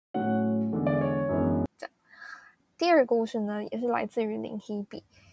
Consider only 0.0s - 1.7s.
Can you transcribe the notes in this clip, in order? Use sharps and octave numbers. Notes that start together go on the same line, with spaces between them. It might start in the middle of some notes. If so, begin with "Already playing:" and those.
A2 F#3 C#4 F#5
E2 D3 G#3 D4
D5
C#5
F#2 E3 G#3 B3 D4